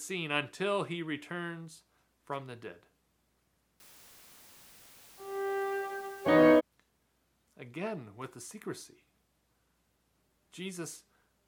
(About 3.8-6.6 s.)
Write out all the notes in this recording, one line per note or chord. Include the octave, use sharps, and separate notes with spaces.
G4
E3 B3 D#4 C#5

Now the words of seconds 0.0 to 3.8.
seen until he returns from the dead.